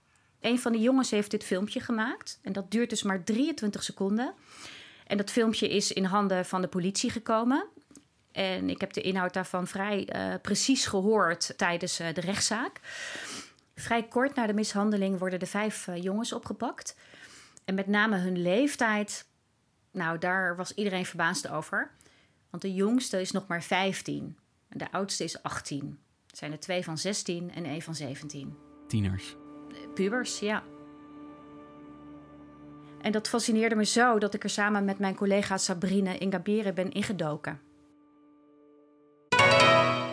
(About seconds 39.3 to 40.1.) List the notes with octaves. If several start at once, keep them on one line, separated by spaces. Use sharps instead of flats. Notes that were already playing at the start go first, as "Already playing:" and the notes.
B4
B2 C#5
E5
E4 D#5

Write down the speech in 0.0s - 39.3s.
Een van de jongens heeft dit filmpje gemaakt. En dat duurt dus maar 23 seconden. En dat filmpje is in handen van de politie gekomen. En ik heb de inhoud daarvan vrij uh, precies gehoord tijdens uh, de rechtszaak. Vrij kort na de mishandeling worden de vijf uh, jongens opgepakt. En met name hun leeftijd, nou daar was iedereen verbaasd over. Want de jongste is nog maar 15 en de oudste is 18. Zijn er twee van 16 en één van 17. Tieners. Pubers, ja. En dat fascineerde me zo dat ik er samen met mijn collega Sabrine Ingabire ben ingedoken.